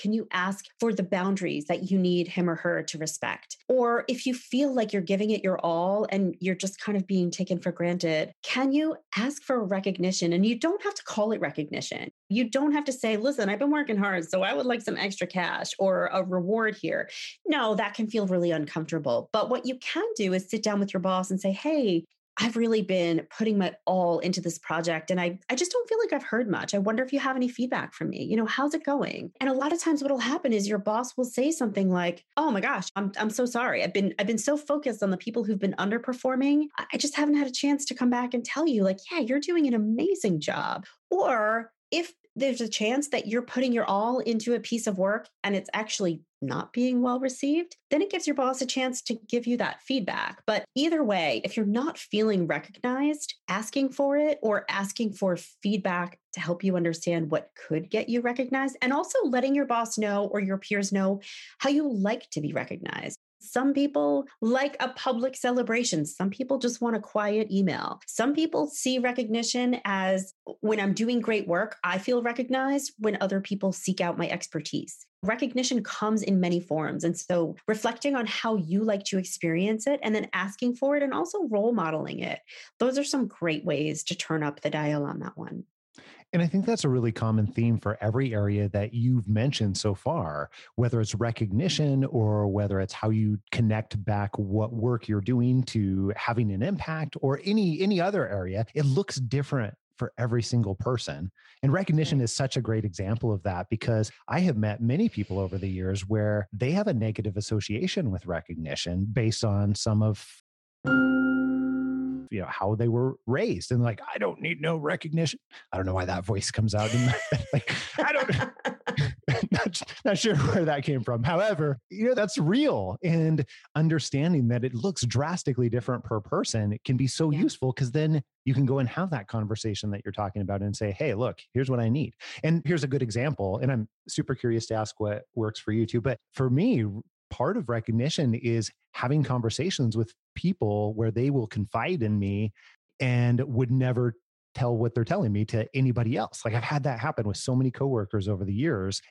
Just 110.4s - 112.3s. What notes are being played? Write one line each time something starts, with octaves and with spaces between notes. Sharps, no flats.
D2 C4 F6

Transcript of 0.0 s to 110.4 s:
Can you ask for the boundaries that you need him or her to respect? Or if you feel like you're giving it your all and you're just kind of being taken for granted, can you ask for recognition? And you don't have to call it recognition. You don't have to say, listen, I've been working hard, so I would like some extra cash or a reward here. No, that can feel really uncomfortable. But what you can do is sit down with your boss and say, hey, I've really been putting my all into this project and I, I just don't feel like I've heard much. I wonder if you have any feedback from me. You know, how's it going? And a lot of times what'll happen is your boss will say something like, Oh my gosh, I'm I'm so sorry. I've been I've been so focused on the people who've been underperforming. I just haven't had a chance to come back and tell you, like, yeah, you're doing an amazing job. Or if there's a chance that you're putting your all into a piece of work and it's actually not being well received, then it gives your boss a chance to give you that feedback. But either way, if you're not feeling recognized, asking for it or asking for feedback to help you understand what could get you recognized, and also letting your boss know or your peers know how you like to be recognized. Some people like a public celebration. Some people just want a quiet email. Some people see recognition as when I'm doing great work, I feel recognized when other people seek out my expertise. Recognition comes in many forms. And so reflecting on how you like to experience it and then asking for it and also role modeling it. Those are some great ways to turn up the dial on that one. And I think that's a really common theme for every area that you've mentioned so far, whether it's recognition or whether it's how you connect back what work you're doing to having an impact or any any other area. It looks different for every single person. And recognition is such a great example of that because I have met many people over the years where they have a negative association with recognition based on some of,